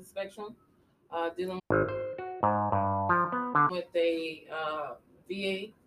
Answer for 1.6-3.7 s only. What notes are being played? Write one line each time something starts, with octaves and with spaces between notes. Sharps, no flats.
G#1
C5
F#4
G#2
G2
F3
B3
D3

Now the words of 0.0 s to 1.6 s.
spectrum, uh, dealing